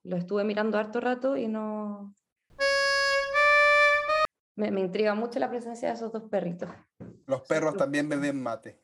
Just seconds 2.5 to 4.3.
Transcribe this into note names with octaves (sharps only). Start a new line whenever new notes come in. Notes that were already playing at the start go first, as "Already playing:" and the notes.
C#5
D5
D#5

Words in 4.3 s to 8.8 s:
me, intriga mucho la presencia de esos dos perritos. Los perros también beben mate.